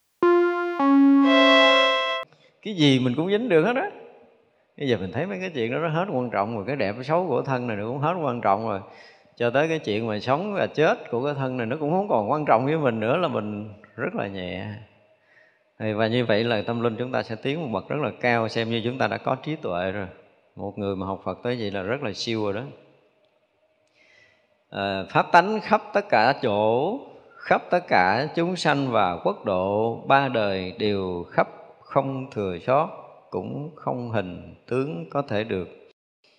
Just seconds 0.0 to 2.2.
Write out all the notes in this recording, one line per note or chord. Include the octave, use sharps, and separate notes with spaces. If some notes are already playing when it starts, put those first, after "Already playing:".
F4
C#4
C5 E5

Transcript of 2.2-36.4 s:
cái gì mình cũng dính được hết á. Bây giờ mình thấy mấy cái chuyện đó, nó hết quan trọng rồi, cái đẹp cái xấu của thân này nó cũng hết quan trọng rồi cho tới cái chuyện mà sống và chết của cái thân này nó cũng không còn quan trọng với mình nữa là mình rất là nhẹ. Và như vậy là tâm linh chúng ta sẽ tiến một bậc rất là cao xem như chúng ta đã có trí tuệ rồi. Một người mà học Phật tới vậy là rất là siêu rồi đó. À, pháp tánh khắp tất cả chỗ khắp tất cả chúng sanh và quốc độ ba đời đều khắp không thừa sót cũng không hình tướng có thể được